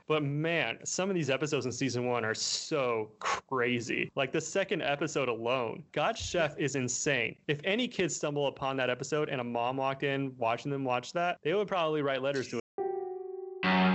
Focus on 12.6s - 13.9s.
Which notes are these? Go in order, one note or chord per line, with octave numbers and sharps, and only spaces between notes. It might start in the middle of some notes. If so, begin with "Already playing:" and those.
F#4 G4
F#2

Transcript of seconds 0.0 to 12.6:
but man, some of these episodes in season one are so crazy. Like the second episode alone, God's Chef is insane. If any kids stumble upon that episode and a mom walked in watching them watch that, they would probably write letters to